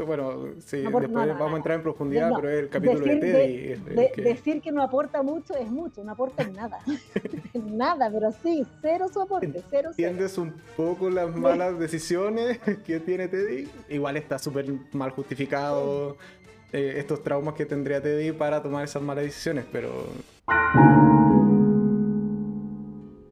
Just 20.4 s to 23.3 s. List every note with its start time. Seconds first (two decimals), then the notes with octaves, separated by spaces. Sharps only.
20.48 C6 F6 F#6 A#6 D7
20.74 D2 C#3 A#3 D#4 G#5 A#5
21.28 D2 G#3 B3